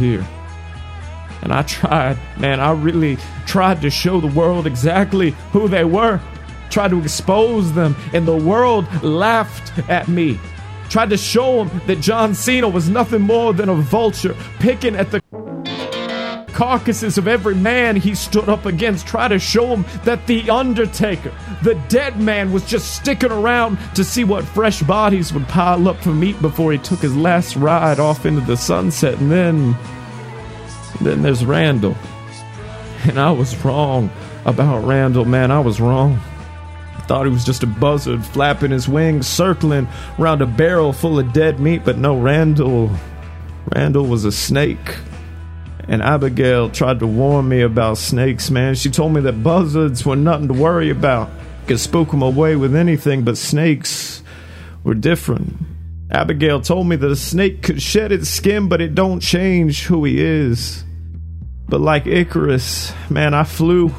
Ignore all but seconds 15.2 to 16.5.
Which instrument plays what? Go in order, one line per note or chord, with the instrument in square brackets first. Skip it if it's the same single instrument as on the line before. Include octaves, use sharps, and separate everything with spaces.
[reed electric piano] G#2 G#3 A3
[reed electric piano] E3 C#4 [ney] C4
[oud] A2 [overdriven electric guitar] F4 A4
[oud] D#3 A#3 D#4 [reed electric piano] A#4 C5 B5
[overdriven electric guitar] F3 [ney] A#3 [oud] D4
[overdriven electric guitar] G#2 F#3 [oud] E5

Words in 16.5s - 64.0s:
carcasses of every man he stood up against, tried to show him that The Undertaker, the dead man, was just sticking around to see what fresh bodies would pile up for meat before he took his last ride off into the sunset. And then. Then there's Randall. And I was wrong about Randall, man. I was wrong. Thought he was just a buzzard flapping his wings, circling around a barrel full of dead meat, but no, Randall. Randall was a snake. And Abigail tried to warn me about snakes, man. She told me that buzzards were nothing to worry about. Could spook them away with anything, but snakes were different. Abigail told me that a snake could shed its skin, but it don't change who he is. But like Icarus, man, I flew